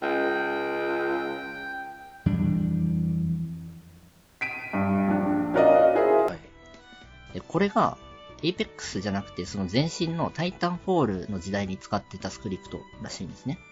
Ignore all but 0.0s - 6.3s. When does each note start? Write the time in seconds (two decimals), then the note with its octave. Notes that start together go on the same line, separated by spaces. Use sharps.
0.02 C#2 G5
2.26 F2 E3 G3 D4
4.41 B6 D7 D#7
4.73 G2
5.08 A#1 D4
5.54 C#4 F#4 A#4 D5 D#5 F5
5.94 E4 F4 G#4 A#4 C5 E5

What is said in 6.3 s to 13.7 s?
はい。で、これが、Apex じゃなくて、その前身のタイタンフォールの時代に使ってたスクリプトらしいんですね。